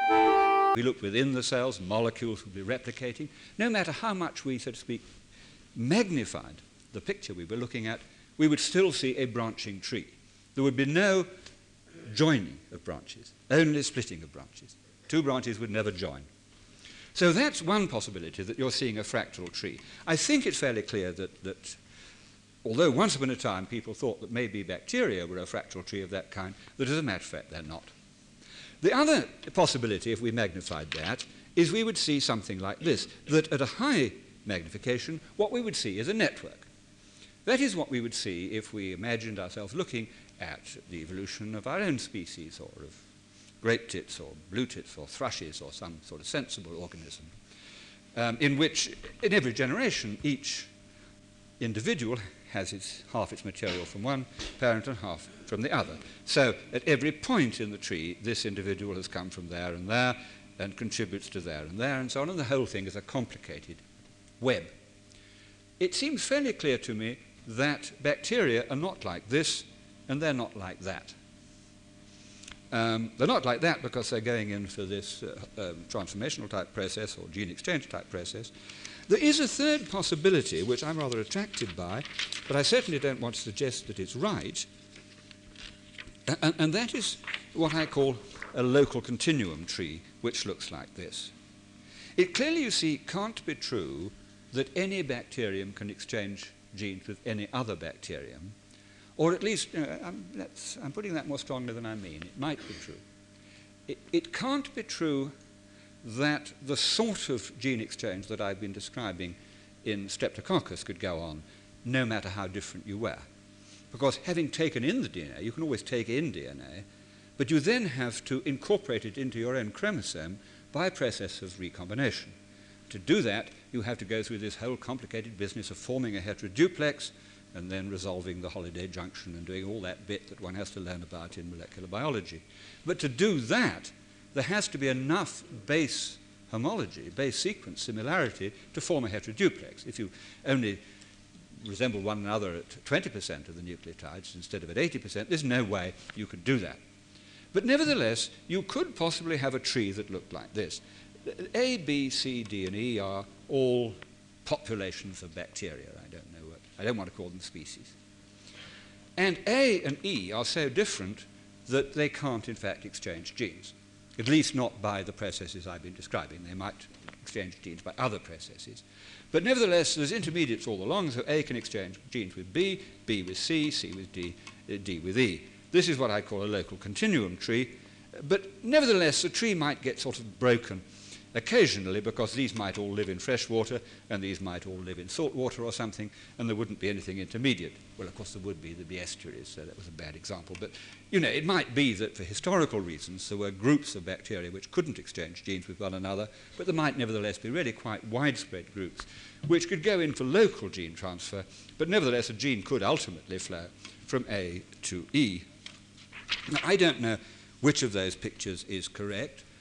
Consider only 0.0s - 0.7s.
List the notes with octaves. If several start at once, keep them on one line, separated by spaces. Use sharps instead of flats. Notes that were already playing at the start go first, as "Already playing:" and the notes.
Already playing: G5
E4 A4
G4